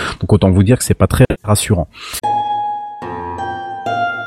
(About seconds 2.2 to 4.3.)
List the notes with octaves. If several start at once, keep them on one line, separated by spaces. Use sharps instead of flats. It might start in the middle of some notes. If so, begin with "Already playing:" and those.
G#5
F2
G5
F5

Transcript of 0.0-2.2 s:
Donc autant vous dire que c'est pas très rassurant.